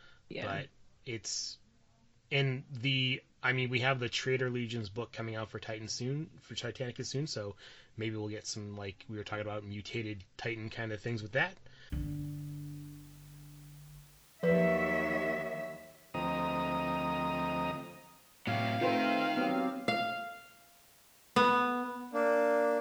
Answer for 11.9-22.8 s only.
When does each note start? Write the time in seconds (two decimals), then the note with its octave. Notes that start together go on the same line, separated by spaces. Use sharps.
11.92 G1 D3
14.43 D#2 F3 F#3 B4 E5
16.14 D2 F3 C4 D#5 A#5 D#6
18.47 A2 C3 F#3 F5
18.81 D#3 A3 C4 D#4 F4 B4 C5
19.37 F#3 B3 C4 G4
19.88 F5
21.36 B3
22.13 A#3 D4